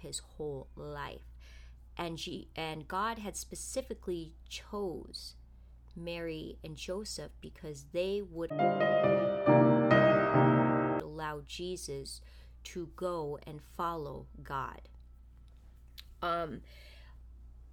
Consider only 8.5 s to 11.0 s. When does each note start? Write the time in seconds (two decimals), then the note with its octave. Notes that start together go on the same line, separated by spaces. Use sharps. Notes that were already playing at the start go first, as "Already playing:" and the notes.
Already playing: D3 D#5
8.59 G3 C4 F4 F5
8.80 D#5
9.03 C2 D5
9.46 C3 D#3 A#3 D5
9.91 C2 D#5
10.34 C3 D#3 A#3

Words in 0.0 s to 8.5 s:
his whole life. And, G, and God had specifically chose Mary and Joseph because they would